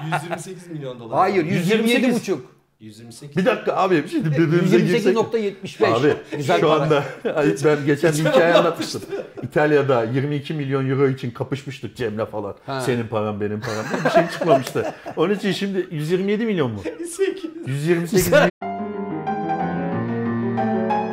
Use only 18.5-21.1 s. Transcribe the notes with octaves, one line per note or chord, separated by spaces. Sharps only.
G2 F5
G#3
G2
D#3
G#3 G5
E3
G5
F2 F#5
C#3
A#2
A#3
A#2
G3
A3 G5
F#3
G#5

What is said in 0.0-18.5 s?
128 milyon dolar. Hayır 128. 127 buçuk. 128. Bir dakika abi şimdi birbirimize girsek. 128.75. Abi Güzel şu para. anda ben geçen bir hikaye anlatmıştım. İtalya'da 22 milyon euro için kapışmıştık Cem'le falan. Ha. Senin param benim param. Bir şey çıkmamıştı. Onun için şimdi 127 milyon mu? 8. 128 saniye.